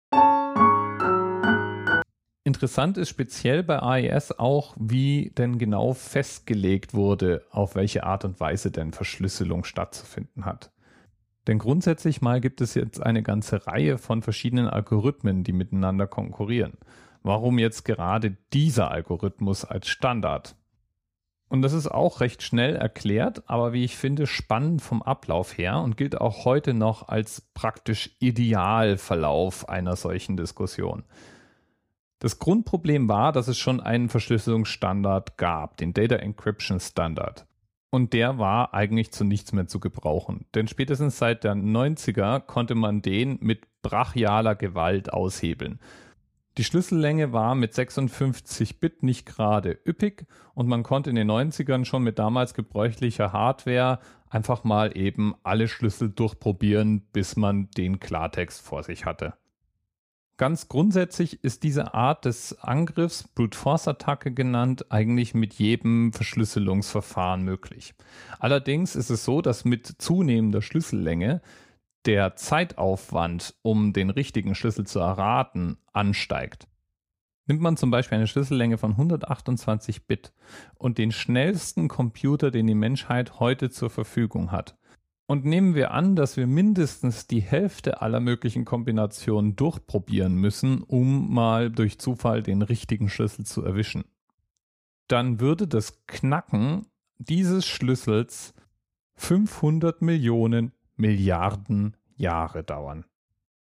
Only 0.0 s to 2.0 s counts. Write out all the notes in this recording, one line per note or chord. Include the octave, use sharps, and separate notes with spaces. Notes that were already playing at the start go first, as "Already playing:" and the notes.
C#4 A5
G#2 C#6
F#3 E6
G#2 F#6
E3 F#6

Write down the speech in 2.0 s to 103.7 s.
Interessant ist speziell bei AES auch, wie denn genau festgelegt wurde, auf welche Art und Weise denn Verschlüsselung stattzufinden hat. Denn grundsätzlich mal gibt es jetzt eine ganze Reihe von verschiedenen Algorithmen, die miteinander konkurrieren. Warum jetzt gerade dieser Algorithmus als Standard? Und das ist auch recht schnell erklärt, aber wie ich finde, spannend vom Ablauf her und gilt auch heute noch als praktisch Idealverlauf einer solchen Diskussion. Das Grundproblem war, dass es schon einen Verschlüsselungsstandard gab, den Data Encryption Standard. Und der war eigentlich zu nichts mehr zu gebrauchen. Denn spätestens seit der 90er konnte man den mit brachialer Gewalt aushebeln. Die Schlüssellänge war mit 56 Bit nicht gerade üppig und man konnte in den 90ern schon mit damals gebräuchlicher Hardware einfach mal eben alle Schlüssel durchprobieren, bis man den Klartext vor sich hatte. Ganz grundsätzlich ist diese Art des Angriffs, Brute Force Attacke genannt, eigentlich mit jedem Verschlüsselungsverfahren möglich. Allerdings ist es so, dass mit zunehmender Schlüssellänge der Zeitaufwand, um den richtigen Schlüssel zu erraten, ansteigt. Nimmt man zum Beispiel eine Schlüssellänge von 128 Bit und den schnellsten Computer, den die Menschheit heute zur Verfügung hat, und nehmen wir an, dass wir mindestens die Hälfte aller möglichen Kombinationen durchprobieren müssen, um mal durch Zufall den richtigen Schlüssel zu erwischen, dann würde das Knacken dieses Schlüssels 500 Millionen Milliarden Jahre dauern.